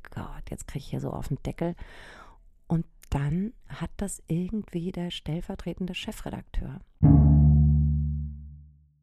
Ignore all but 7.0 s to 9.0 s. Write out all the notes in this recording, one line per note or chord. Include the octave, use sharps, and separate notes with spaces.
D2 D3 C#4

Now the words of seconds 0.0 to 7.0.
Gott, jetzt kriege ich hier so auf den Deckel. Dann hat das irgendwie der stellvertretende Chefredakteur